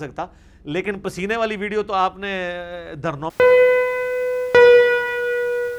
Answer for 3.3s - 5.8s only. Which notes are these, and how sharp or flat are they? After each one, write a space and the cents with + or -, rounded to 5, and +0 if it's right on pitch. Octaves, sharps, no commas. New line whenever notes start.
B4 +20
B4 -35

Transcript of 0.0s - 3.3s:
سکتا، لیکن پسینے والی ویڈیو تو آپ نے دھرنوں